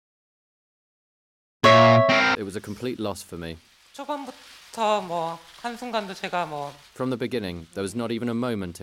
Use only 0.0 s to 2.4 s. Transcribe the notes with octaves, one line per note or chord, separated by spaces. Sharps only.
A#2 C#5 E5
C4 A#4